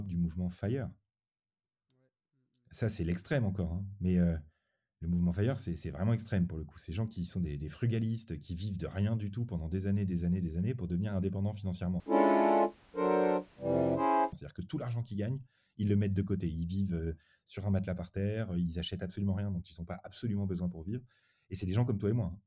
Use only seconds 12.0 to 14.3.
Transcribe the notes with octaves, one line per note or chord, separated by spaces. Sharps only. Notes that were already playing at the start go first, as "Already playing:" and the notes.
G#3 C#4 D4 E4 F4 A4
F#3 D4 A4 A#4 C5
F2 C3 E3 G3
C#4 E4 G#4 C5